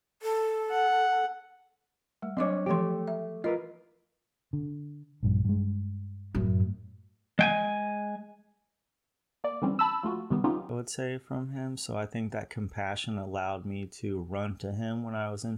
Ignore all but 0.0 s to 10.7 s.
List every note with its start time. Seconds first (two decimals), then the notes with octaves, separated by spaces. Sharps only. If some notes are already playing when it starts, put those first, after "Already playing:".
0.22 A4
0.70 F#5
2.22 G3 A3
2.37 F#3 C4 D4 C#5 D#5 D6
2.66 E3 F3 A3 G4 C6
3.08 E5
3.44 F4 A#4 B4 D#5
4.53 D3
5.23 A#1 G2
5.45 G2 G#3
6.35 F#2 A2
7.39 G#3 G5 G#5
9.44 A#3 D5
9.62 D3 E3 G3 C4 C#4
9.79 A5 B5 E6
10.03 F3 A3 F4 F#4
10.30 C3 D#3 G3 B3
10.44 F#3 B3 C#4 D#4 F4 G4